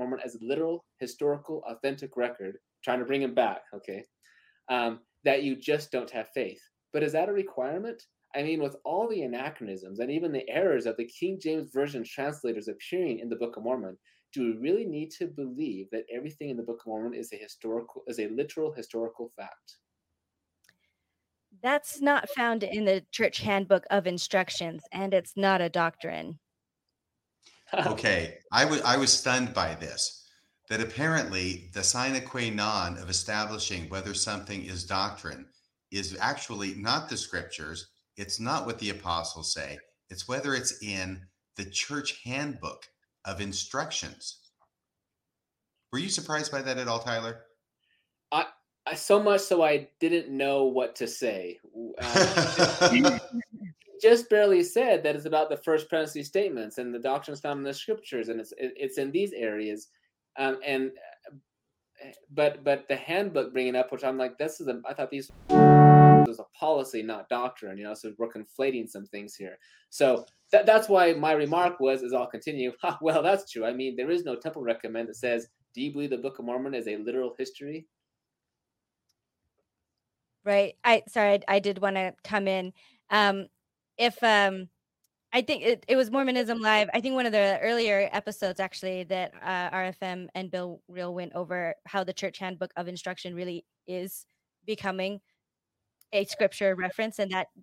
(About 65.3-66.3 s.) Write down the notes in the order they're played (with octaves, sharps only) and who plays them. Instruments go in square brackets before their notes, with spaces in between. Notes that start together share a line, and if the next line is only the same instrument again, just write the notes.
[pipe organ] D3 F#3 A3 F#4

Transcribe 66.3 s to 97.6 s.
was a policy, not doctrine. You know, so we're conflating some things here. So that, that's why my remark was, as I'll continue. well, that's true. I mean, there is no temple recommend that says, "Do you believe the Book of Mormon is a literal history?" Right. I sorry, I, I did want to come in. Um, if um, I think it, it was Mormonism Live. I think one of the earlier episodes actually that uh, RFM and Bill Reel went over how the church handbook of instruction really is becoming a scripture reference and that